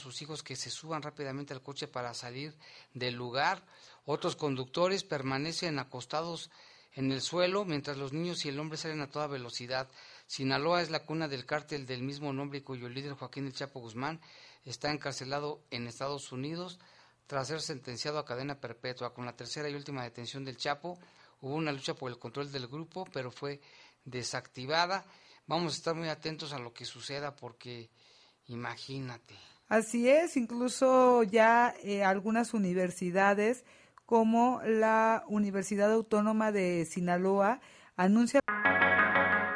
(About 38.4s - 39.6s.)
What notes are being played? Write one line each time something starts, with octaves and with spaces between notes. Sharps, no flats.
G#3
F#2 C#4
F#2 C#4
G#3 D#4
F#2 C#4
G#3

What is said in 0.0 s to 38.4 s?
sus hijos que se suban rápidamente al coche para salir del lugar. Otros conductores permanecen acostados en el suelo mientras los niños y el hombre salen a toda velocidad. Sinaloa es la cuna del cártel del mismo nombre cuyo líder Joaquín El Chapo Guzmán está encarcelado en Estados Unidos tras ser sentenciado a cadena perpetua. Con la tercera y última detención del Chapo, hubo una lucha por el control del grupo, pero fue desactivada. Vamos a estar muy atentos a lo que suceda porque imagínate. Así es, incluso ya eh, algunas universidades como la Universidad Autónoma de Sinaloa anuncia